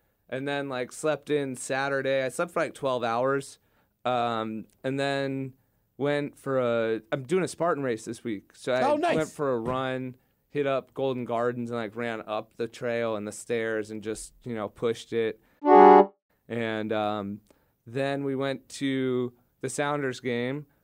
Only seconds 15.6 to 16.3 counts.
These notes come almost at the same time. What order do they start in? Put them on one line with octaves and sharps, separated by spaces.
D4 F#4 G#4 G3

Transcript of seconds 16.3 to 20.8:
and um, then we went to the Sounders game.